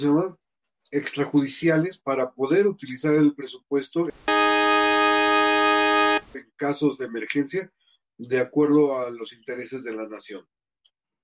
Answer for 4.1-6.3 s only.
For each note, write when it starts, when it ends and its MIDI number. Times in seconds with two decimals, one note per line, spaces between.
4.28 6.17 63
4.28 6.17 68